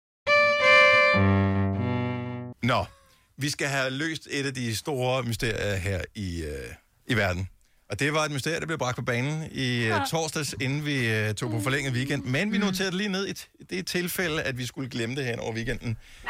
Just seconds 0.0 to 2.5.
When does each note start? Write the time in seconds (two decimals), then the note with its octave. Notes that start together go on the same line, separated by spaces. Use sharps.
0.27 D5
0.61 C5 D5
1.13 G2
1.76 B2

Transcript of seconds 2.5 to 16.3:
Nå, vi skal have løst et af de store mysterier her i, øh, i verden. Og det var et mysterie, der blev bragt på banen i øh, torsdags, inden vi øh, tog på forlænget weekend. Men vi noterede det lige ned i et, det tilfælde, at vi skulle glemme det her over weekenden.